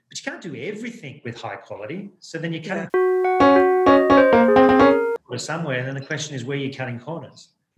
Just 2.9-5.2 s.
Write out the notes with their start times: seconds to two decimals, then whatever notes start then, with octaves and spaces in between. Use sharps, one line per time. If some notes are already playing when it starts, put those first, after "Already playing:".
2.94 F#4
3.25 F#5
3.40 C#4
3.56 F#4
3.86 C#4 D#5
4.10 C#4
4.17 C5
4.33 A#3
4.48 G#4
4.56 C4
4.69 C4
4.79 C#4 A#4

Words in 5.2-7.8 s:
corners somewhere, and then the question is where you're cutting corners.